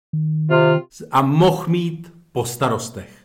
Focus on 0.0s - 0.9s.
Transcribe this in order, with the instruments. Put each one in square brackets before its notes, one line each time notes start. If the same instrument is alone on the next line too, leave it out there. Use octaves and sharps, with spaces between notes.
[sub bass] D#3
[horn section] C3 F4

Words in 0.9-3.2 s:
A mohl mít po starostech.